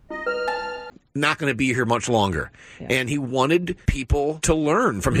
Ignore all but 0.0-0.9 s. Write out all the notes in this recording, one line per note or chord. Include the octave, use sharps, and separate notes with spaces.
E4 D#5
B4 F6
A5